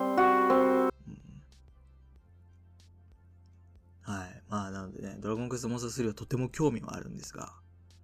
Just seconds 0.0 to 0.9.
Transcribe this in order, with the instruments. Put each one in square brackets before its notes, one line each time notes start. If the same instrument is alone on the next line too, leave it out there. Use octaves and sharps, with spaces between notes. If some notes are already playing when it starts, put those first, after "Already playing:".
Already playing: [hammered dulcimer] G3 C4 C5
F#4
C4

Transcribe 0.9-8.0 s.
うん。はい。まあ、なのでね、ドラゴンクエストモンスター3はとても興味はあるんですが、